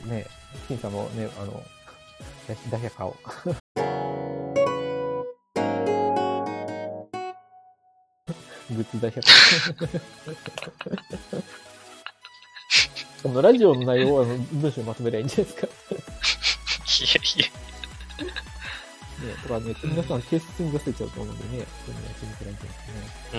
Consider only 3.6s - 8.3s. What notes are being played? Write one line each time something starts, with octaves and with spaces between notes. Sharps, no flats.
E2 C#3 F#3 B3 A#4
C#5
B4
G#2 F#3 A#3 C#4 A#4
G#4
F#4
D#4
D#4
F#4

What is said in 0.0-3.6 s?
そ金さんのね、あの、大大百科を。